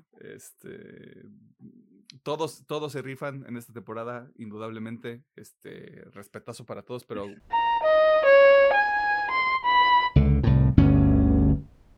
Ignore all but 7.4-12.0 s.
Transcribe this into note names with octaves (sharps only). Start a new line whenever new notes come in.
A#5
D#5
C#5
G#5
C6
B5
C#2 D3
C2 A2
G1 D2 G2 C#4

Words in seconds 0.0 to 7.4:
Este. Todos, todos se rifan en esta temporada, indudablemente. Este. Respetazo para todos, pero